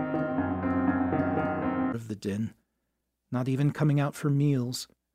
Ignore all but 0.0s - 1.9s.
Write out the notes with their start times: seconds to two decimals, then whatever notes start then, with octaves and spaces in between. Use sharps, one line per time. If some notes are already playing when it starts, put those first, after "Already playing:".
Already playing: D#3 C4
0.14 D#3
0.38 F#2
0.63 C4
0.88 F#2
1.12 D#3
1.37 D#3
1.62 C4